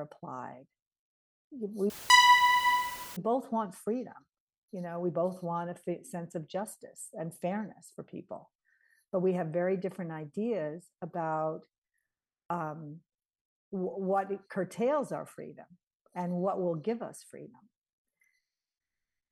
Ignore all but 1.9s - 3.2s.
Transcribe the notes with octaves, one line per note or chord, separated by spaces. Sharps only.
B5